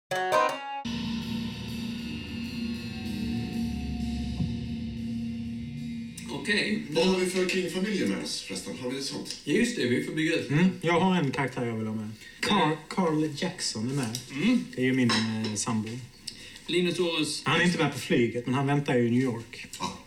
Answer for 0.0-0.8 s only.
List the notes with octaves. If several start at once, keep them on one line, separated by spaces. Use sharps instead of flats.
F#3 F#4
B3 C4 D#4
C#4